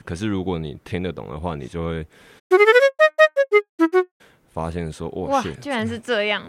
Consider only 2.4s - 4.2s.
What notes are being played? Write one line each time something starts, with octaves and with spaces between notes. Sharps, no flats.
F#4
G#4
A4
B4
C#5
D#5
D#5
C#5
G#4
E4
F#4